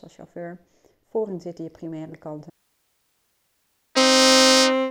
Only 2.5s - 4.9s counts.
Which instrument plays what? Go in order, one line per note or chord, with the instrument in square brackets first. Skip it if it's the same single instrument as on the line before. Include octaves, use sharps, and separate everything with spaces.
[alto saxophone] C4 [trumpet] D#4